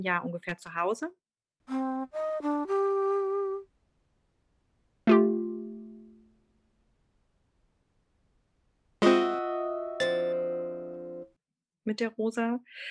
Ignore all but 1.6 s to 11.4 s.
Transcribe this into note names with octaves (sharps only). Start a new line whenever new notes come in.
C4
D#5
D4
G4
A3 F4 G4
G#3 C4 F4 F#4 D#5 E5
D3 F3 C4 A6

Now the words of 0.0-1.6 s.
Jahr ungefähr zu Hause